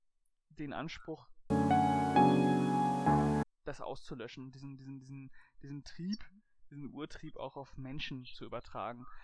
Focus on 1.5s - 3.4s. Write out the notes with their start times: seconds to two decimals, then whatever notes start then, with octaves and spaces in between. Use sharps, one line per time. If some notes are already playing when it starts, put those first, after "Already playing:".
Already playing: F#2 D3 A3 C#4 G#5
1.71 F#5
2.15 C#3 F#3 B3 D4 G#5
3.06 D2 D3 A3 D4 G#5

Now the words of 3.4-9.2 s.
das auszulöschen, diesen, diesen, diesen, diesen Trieb, diesen Urtrieb auch auf Menschen zu übertragen.